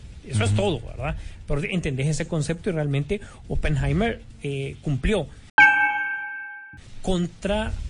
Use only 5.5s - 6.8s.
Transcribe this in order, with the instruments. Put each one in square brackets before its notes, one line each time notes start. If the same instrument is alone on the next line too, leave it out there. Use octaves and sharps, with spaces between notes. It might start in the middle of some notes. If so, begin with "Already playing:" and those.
[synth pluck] G#5 C#7 E7 [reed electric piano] G6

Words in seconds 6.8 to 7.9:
contra